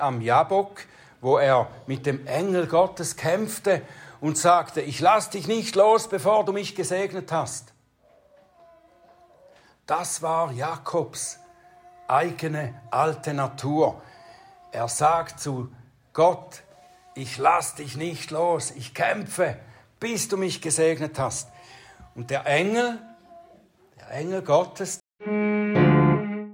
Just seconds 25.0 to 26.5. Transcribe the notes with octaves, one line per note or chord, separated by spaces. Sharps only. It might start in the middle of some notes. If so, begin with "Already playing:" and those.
G#3
D2 D3 F3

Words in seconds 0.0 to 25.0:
am Jabok, wo er mit dem Engel Gottes kämpfte und sagte, ich lass dich nicht los, bevor du mich gesegnet hast. Das war Jakobs eigene alte Natur. Er sagt zu Gott, ich lass dich nicht los, ich kämpfe, bis du mich gesegnet hast. Und der Engel, der Engel Gottes,